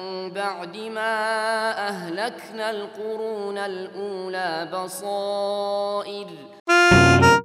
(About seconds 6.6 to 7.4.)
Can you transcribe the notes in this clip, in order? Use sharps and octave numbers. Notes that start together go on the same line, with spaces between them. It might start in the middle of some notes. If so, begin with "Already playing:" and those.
F4
F#2 C3 F#3
A#4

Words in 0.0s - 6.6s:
بعد ما أهلكنا القرون الأولى بصائر